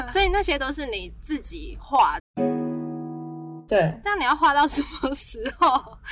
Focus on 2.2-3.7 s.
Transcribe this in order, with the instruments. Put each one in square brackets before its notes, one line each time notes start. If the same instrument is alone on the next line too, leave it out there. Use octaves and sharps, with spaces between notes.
[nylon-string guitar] D#3 B3 E4 F#4 G#4 C#5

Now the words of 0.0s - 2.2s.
所以那些都是你自己画的。